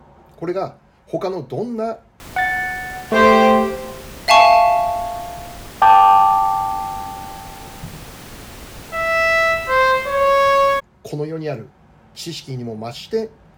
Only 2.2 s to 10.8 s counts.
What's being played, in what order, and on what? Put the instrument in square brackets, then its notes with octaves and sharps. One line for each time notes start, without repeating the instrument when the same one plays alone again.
[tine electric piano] F#5 A6
[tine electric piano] A3 [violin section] G4 C5
[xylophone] E5 F5 G#5 A5 C#6
[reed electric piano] G5 A5 D6 G6
[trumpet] E5
C5
C#5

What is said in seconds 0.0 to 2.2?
これが他のどんな